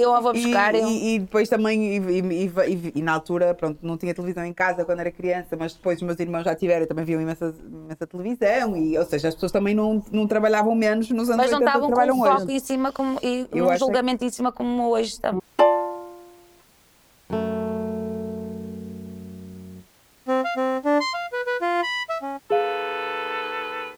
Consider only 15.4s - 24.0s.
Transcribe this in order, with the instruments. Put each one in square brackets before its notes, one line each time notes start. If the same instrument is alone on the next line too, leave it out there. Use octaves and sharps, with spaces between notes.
[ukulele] F4 D5 A5
[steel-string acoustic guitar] F#2 A3
[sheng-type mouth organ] C4
F5
C4
D4
C6
F5
B4
B4
F4
B5
E5
C#4
[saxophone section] D#2 A4 B4 [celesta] G#4 F5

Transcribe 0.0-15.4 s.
Eu a vou E, buscar. eu- e- e depois também, e, e- e- e na altura, pronto, não tinha televisão em casa quando era criança, mas depois os meus irmãos já tiveram, também viam imensa, imensa televisão, e, ou seja, as pessoas também não, não trabalhavam menos nos anos mas não 80 estavam com um foco hoje. em cima como, e Eu um julgamento em cima como hoje estamos.